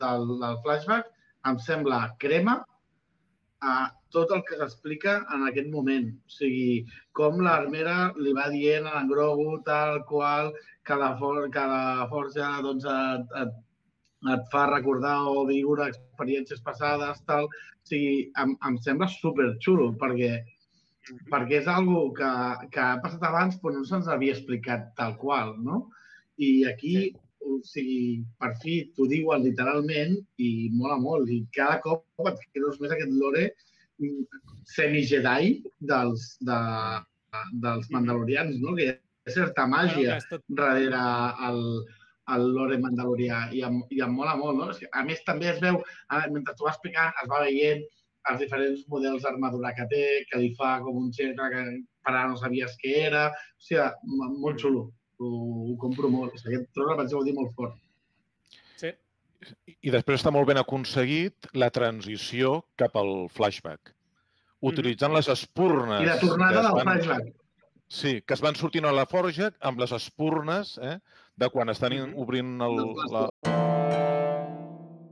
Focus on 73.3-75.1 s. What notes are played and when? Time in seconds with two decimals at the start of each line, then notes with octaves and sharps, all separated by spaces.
73.45 D3 E3 F3 A#3
73.91 A#4 G5